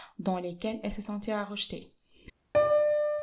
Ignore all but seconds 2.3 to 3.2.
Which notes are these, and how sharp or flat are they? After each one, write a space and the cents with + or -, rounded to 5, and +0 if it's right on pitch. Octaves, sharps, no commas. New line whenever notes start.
D5 +25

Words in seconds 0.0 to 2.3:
dans lesquelles elle se sentira rejetée.